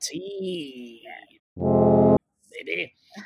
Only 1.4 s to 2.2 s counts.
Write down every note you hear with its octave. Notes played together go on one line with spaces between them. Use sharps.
F2 C3 G#3